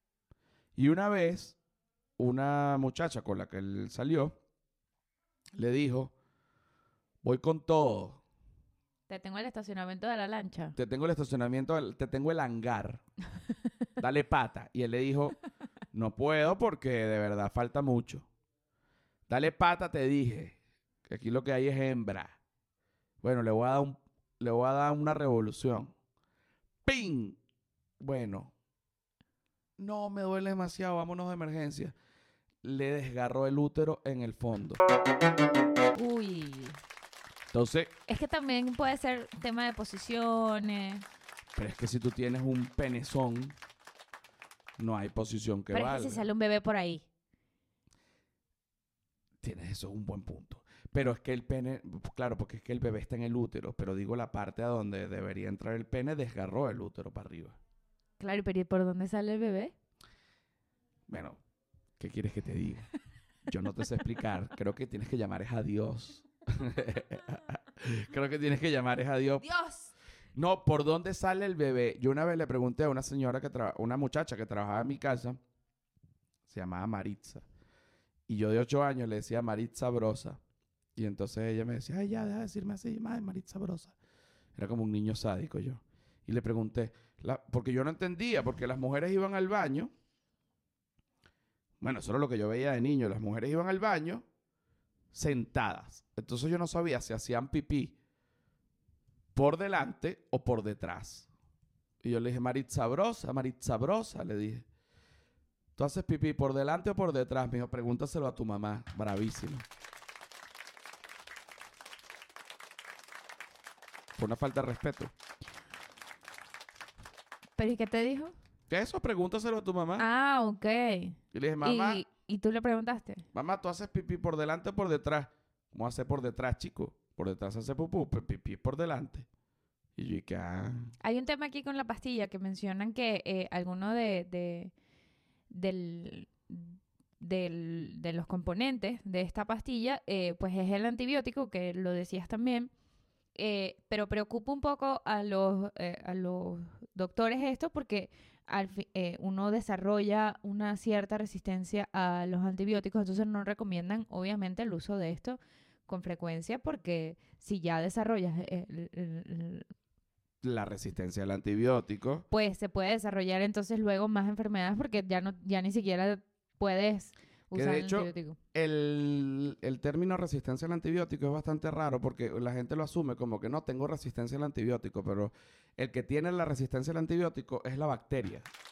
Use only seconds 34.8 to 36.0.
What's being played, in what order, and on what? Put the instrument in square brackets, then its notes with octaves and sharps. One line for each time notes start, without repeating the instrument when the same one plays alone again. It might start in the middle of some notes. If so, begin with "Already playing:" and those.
Already playing: [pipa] F#3
[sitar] B2
C3
E3
D3
C3
B2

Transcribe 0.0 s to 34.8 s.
Y una vez, una muchacha con la que él salió, le dijo, voy con todo, Te tengo el estacionamiento de la lancha. te tengo el estacionamiento, te tengo el hangar, dale pata. Y él le dijo, no puedo porque de verdad falta mucho. Dale pata, te dije, que aquí lo que hay es hembra. Bueno, le voy a dar, un, le voy a dar una revolución. ¡Ping! Bueno, no me duele demasiado, vámonos de emergencia. Le desgarró el útero en el fondo.